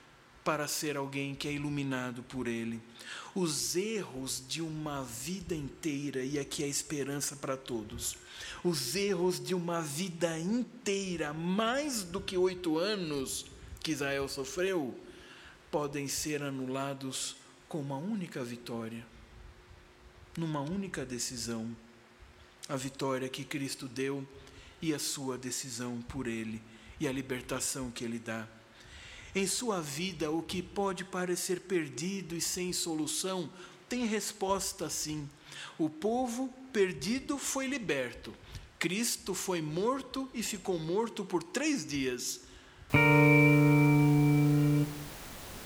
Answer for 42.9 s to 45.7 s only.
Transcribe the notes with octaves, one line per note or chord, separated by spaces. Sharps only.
D3 A#4